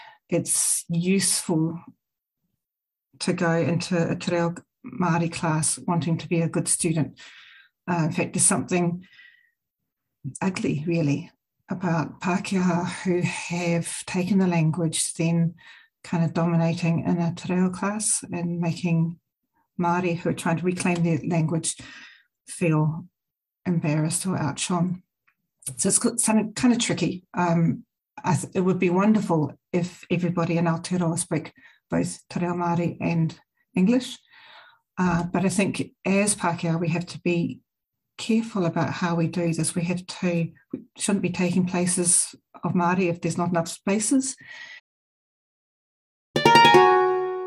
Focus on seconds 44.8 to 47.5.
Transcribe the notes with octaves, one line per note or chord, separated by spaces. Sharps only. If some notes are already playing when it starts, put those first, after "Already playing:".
D5
A#4
A#5
G#5
F#4